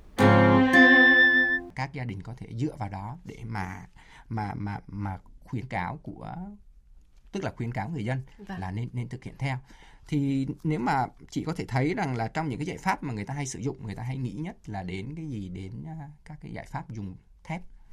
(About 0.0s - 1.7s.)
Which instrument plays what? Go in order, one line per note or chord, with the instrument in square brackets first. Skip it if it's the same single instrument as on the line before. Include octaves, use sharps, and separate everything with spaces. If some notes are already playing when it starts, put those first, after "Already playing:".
[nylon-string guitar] G#2 C#3 F3 [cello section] C4
[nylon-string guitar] F4 [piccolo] A6